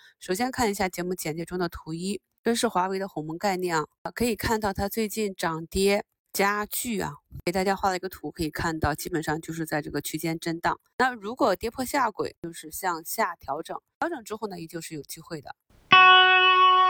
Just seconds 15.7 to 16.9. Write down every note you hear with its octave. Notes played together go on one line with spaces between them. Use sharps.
F#4